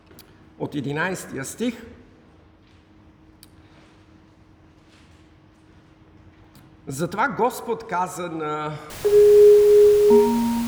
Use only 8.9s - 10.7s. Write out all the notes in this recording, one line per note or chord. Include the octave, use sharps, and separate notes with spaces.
G#4
A#3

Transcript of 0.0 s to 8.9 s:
от 11 стих. Затова Господ каза на